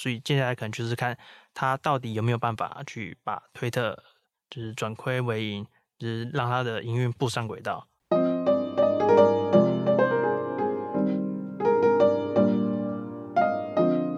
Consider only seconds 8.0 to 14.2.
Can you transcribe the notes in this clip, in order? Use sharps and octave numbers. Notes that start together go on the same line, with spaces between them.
F3 C4 D#5
D5
D5
D#5
G#4
A#4
D5
C3 F3 G#3 D5
D5
C5
A#4
G#4
G#4
D#3 G3 C4
G#4
A#4
A#4
D5
A#2 G3 A#3 D4 D5
F5
D#5
D3 F3 C4 D#5